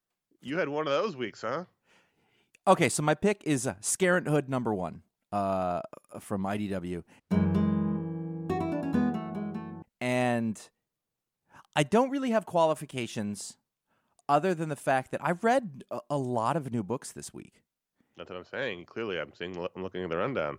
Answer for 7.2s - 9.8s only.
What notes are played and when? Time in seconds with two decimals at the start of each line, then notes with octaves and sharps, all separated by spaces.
7.31 F#2 E3 G#3
7.55 G#3
8.50 F#4
8.60 E4
8.72 D4
8.83 C#4
8.93 G#3 B3
9.14 A3
9.35 G#3
9.54 A3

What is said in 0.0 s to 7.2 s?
you had one of those weeks, huh? Okay, so my pick is uh, Scarenthood number one uh, from IDW,